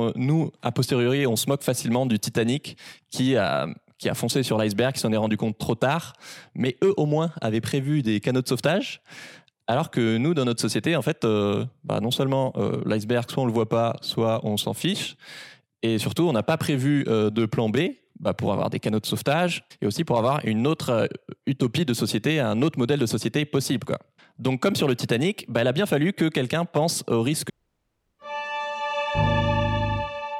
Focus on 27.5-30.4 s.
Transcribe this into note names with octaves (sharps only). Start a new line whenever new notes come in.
D5 A5
G#1 D#2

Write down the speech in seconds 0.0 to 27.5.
nous, a posteriori, on se moque facilement du Titanic qui a, qui a foncé sur l'iceberg, qui s'en est rendu compte trop tard. Mais eux, au moins, avaient prévu des canaux de sauvetage. Alors que nous, dans notre société, en fait, euh, bah, non seulement l'iceberg, soit on le voit pas, soit on s'en fiche. Et surtout, on n'a pas prévu de plan B bah, pour avoir des canaux de sauvetage et aussi pour avoir une autre euh, utopie de société, un autre modèle de société possible. Quoi. Donc, comme sur le Titanic, bah, il a bien fallu que quelqu'un pense au risque